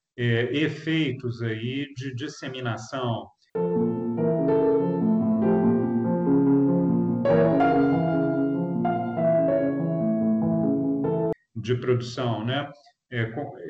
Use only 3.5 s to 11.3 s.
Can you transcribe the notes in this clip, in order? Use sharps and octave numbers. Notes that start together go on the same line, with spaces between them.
F3 A4
A#2
A#2
E3 A#4
C#3
A4
C#3
F3
A2
A2
F3 G4
A#2
A#2
F3
C#3
C#3
F3
A#2
A#2
C#5
E3 A#4
C#3
F5
C#3
E3
C#3
C#3
F3
A#2
F5
A#2
E3 E5
C#3
C#5
C#3
E3
A2
A2
E3
C#3
C#3
E3 A4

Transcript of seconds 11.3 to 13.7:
de produção, né? É,